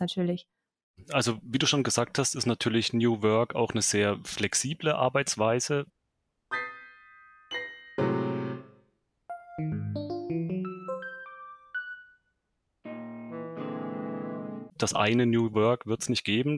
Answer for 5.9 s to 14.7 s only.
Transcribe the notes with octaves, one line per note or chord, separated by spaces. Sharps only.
D#6 G6 A6 B6 C7
A#6 C7 F#7
A2 C3 F#3 G#3
F5
D#3
G#2
D4
F4
E3
F#3
E6
C5
G6
D6
F#6
A#2 D#4
E3
A#2 D3 G#3 C4